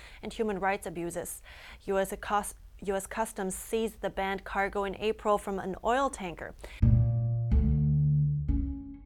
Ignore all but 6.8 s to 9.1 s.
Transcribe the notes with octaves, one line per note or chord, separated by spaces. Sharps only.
A#2
D2
C#4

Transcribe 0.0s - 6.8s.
and human rights abuses. U.S. U.S. Customs seized the banned cargo in April from an oil tanker.